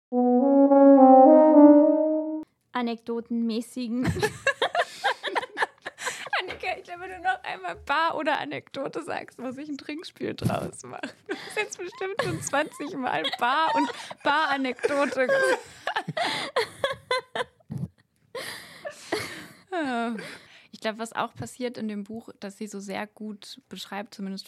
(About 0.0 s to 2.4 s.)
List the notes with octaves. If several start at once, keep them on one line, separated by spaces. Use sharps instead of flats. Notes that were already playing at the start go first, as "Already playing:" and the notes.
B3
C#4
C#4
C4
D#4
D4
D#4